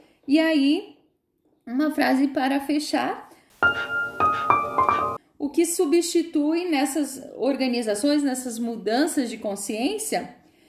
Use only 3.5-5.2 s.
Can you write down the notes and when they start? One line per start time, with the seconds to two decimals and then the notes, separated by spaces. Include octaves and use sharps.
3.63 F6
4.20 D#6
4.50 D6
4.78 C6
4.89 D6
4.99 D#6